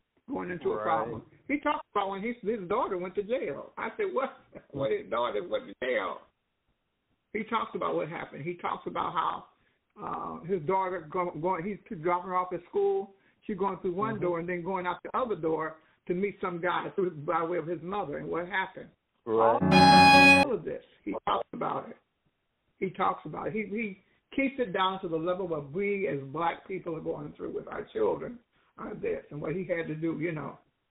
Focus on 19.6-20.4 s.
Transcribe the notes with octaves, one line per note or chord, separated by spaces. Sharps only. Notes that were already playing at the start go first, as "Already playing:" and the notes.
Already playing: F#2 D#3 A3
F#2 G#5
F#2
C#4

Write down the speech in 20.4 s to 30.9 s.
All of this. He talks about it. He talks about it. He he keeps it down to the level of what we as black people are going through with our children are this and what he had to do, you know.